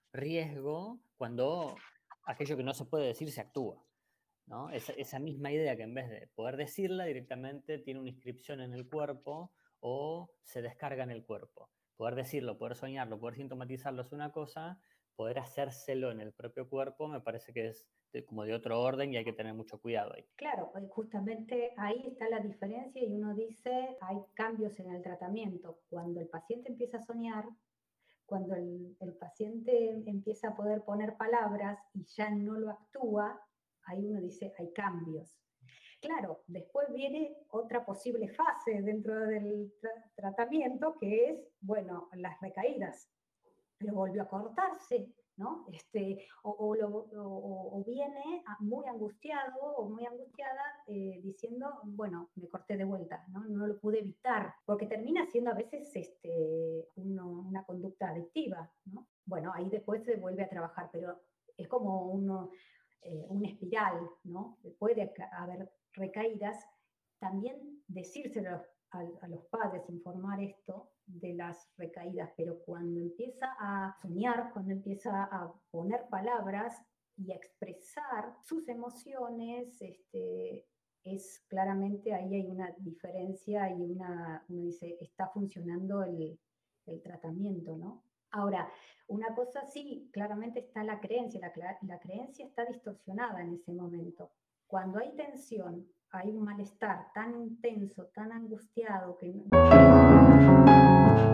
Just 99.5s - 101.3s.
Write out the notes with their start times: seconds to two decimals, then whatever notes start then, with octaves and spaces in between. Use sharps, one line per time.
99.52 E2 C#5
99.71 C#3 E3 G#3 C4 E5
99.90 E2
100.10 C#3 E3 G#3 C4
100.29 C#3
100.47 F#3 C4
100.66 C#3 G#5
100.86 F#3 C4
101.05 A2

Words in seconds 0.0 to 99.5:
riesgo, cuando aquello que no se puede decir se actúa. ¿No? Esa, misma idea que en vez de poder decirla directamente tiene una inscripción en el cuerpo o se descarga en el cuerpo. Poder decirlo, poder soñarlo, poder sintomatizarlo es una cosa, poder hacérselo en el propio cuerpo me parece que es como de otro orden y hay que tener mucho cuidado ahí. Claro, pues justamente ahí está la diferencia y uno dice hay cambios en el tratamiento. Cuando el paciente empieza a soñar, cuando el paciente empieza a poder poner palabras y ya no lo actúa, ahí uno dice, hay cambios. Claro, después viene otra posible fase dentro del tratamiento que es, bueno, las recaídas. Pero volvió a cortarse, ¿no? Este, o, viene muy angustiado o muy angustiada eh, diciendo, bueno, me corté de vuelta, ¿no? No lo pude evitar, porque termina siendo a veces este, una conducta adictiva, ¿no? Bueno, ahí después se vuelve a trabajar, pero es como uno, eh, una espiral, ¿no? Puede haber recaídas, también decírselo a, los padres, informar esto de las recaídas, pero cuando empieza a soñar, cuando empieza a poner palabras y a expresar sus emociones, este, es claramente ahí hay una diferencia y una, uno dice, está funcionando el, el tratamiento, ¿no? Ahora, una cosa sí, claramente está la creencia, la, creencia está distorsionada en ese momento. Cuando hay tensión, hay un malestar tan intenso, tan angustiado, que